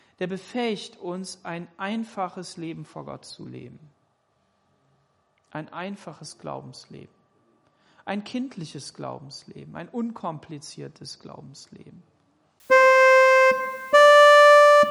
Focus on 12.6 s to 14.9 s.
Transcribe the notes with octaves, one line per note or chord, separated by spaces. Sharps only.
C5
D5